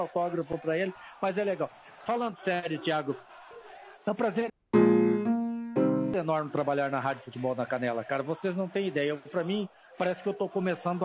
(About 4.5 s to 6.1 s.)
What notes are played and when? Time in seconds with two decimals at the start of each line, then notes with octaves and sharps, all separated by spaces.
4.73 A#2 F3 G#3
5.25 A#3
5.76 C3 D#3 G3 C4